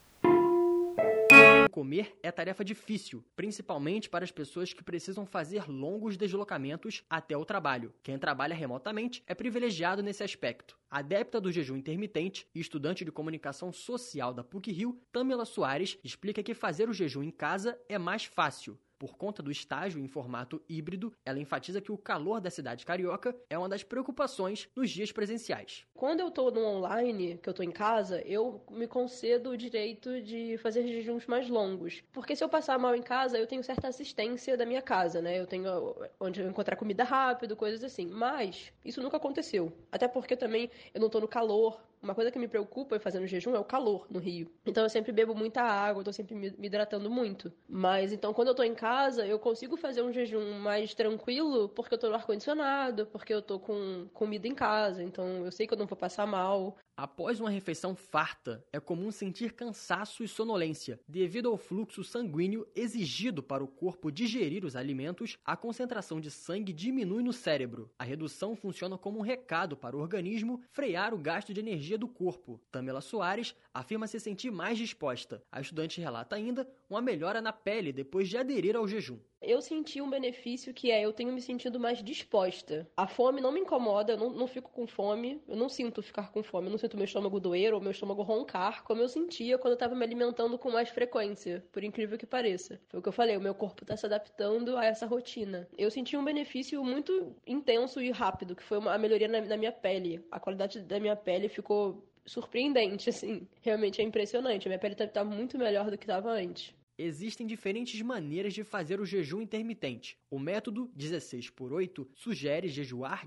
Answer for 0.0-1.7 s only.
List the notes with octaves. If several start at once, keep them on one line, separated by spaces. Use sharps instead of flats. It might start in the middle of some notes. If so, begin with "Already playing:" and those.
F4 F5 B5
A4 E5
D2 A3 C#4 D#7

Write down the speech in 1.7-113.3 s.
comer é tarefa difícil, principalmente para as pessoas que precisam fazer longos deslocamentos até o trabalho. Quem trabalha remotamente é privilegiado nesse aspecto. Adepta do jejum intermitente e estudante de comunicação social da PUC-Rio, Tamila Soares explica que fazer o jejum em casa é mais fácil por conta do estágio em formato híbrido, ela enfatiza que o calor da cidade carioca é uma das preocupações nos dias presenciais. Quando eu estou no online, que eu estou em casa, eu me concedo o direito de fazer jejuns mais longos. Porque se eu passar mal em casa, eu tenho certa assistência da minha casa, né? Eu tenho onde eu encontrar comida rápido, coisas assim. Mas isso nunca aconteceu. Até porque também eu não estou no calor, uma coisa que me preocupa fazendo jejum é o calor no Rio. Então eu sempre bebo muita água, eu tô sempre me hidratando muito. Mas então quando eu tô em casa, eu consigo fazer um jejum mais tranquilo porque eu tô no ar-condicionado, porque eu tô com comida em casa. Então eu sei que eu não vou passar mal. Após uma refeição farta, é comum sentir cansaço e sonolência. Devido ao fluxo sanguíneo exigido para o corpo digerir os alimentos, a concentração de sangue diminui no cérebro. A redução funciona como um recado para o organismo frear o gasto de energia do corpo. Tamela Soares afirma se sentir mais disposta. A estudante relata ainda uma melhora na pele depois de aderir ao jejum eu senti um benefício que é eu tenho me sentido mais disposta. A fome não me incomoda, eu não, não fico com fome, eu não sinto ficar com fome, eu não sinto meu estômago doer ou meu estômago roncar, como eu sentia quando eu tava me alimentando com mais frequência, por incrível que pareça. Foi o que eu falei, o meu corpo tá se adaptando a essa rotina. Eu senti um benefício muito intenso e rápido, que foi uma, a melhoria na, na minha pele. A qualidade da minha pele ficou surpreendente, assim. Realmente é impressionante. A minha pele tá, tá muito melhor do que estava antes. Existem diferentes maneiras de fazer o jejum intermitente. O método 16 por 8 sugere jejuar